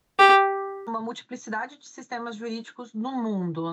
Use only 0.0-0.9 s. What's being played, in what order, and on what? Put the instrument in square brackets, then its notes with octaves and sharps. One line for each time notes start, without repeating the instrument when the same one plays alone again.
[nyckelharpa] G4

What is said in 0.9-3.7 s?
uma multiplicidade de sistemas jurídicos no mundo,